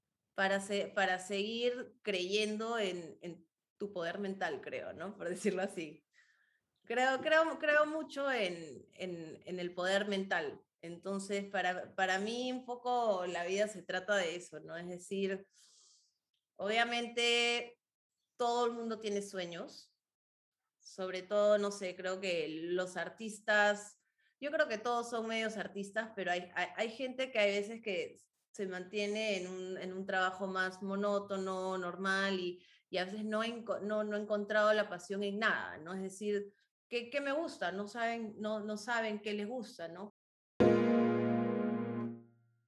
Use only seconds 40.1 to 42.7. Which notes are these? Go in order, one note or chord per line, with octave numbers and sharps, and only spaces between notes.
A#2 G#3 A#3 B3 F4